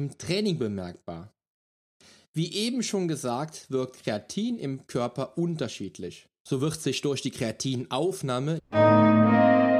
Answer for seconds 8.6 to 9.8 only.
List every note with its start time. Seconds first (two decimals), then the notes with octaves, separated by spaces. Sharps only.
8.73 A2 D3 B3 D#4
9.23 A#3 C4 D#5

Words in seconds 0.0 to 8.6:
im Training bemerkbar? Wie eben schon gesagt, wirkt Kreatin im Körper unterschiedlich. So wird sich durch die Kreatinaufnahme